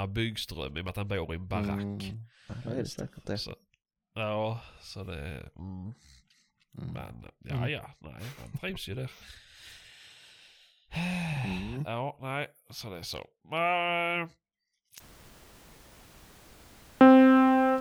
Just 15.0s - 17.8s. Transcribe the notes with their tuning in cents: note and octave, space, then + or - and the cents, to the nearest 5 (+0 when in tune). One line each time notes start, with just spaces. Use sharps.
C4 +0